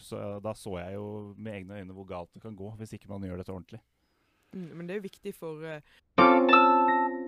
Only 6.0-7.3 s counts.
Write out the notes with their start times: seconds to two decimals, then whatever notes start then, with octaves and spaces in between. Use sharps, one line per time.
6.18 C4 C#4 F4 A4 F5 D6
6.49 A5 E6
6.88 A#6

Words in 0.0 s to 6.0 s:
Så da så jeg jo med egne øyne hvor galt det kan gå hvis ikke man gjør dette ordentlig. Mm, men det er, jo viktig for, eh,